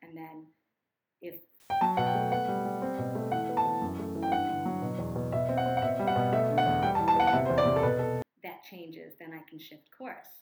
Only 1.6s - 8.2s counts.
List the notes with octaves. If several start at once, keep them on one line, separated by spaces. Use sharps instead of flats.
G5
F#3 A5
B2 F#5
G5
A3
B3 F#5
G3
G3
C4
B2
A3
E3 F#5
B3
A5
E3
F#2
A3
E3
G5
G2 F#5
D3
F#3
B2
E2
B2
B2 E5
C4
F#5
C4
F#5
B2 E5
G3
F#5
B2
A3 E5
D3
F#5
E2
G3 G5
A5
E3
A5
B3 F#5
F#5
C3 E5
E2 C5
D5
C3
A4
B2 B4
A4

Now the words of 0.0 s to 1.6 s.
And then if